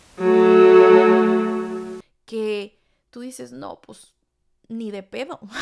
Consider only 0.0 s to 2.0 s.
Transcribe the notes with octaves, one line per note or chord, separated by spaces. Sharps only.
F#3 A3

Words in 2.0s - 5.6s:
que tú dices, no, pues ni de pedo.